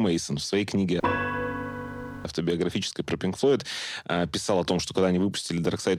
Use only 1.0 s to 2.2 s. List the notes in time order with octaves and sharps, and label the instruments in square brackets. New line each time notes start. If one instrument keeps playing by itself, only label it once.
[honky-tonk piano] G1 C#4 B4 C#6 G#6 E7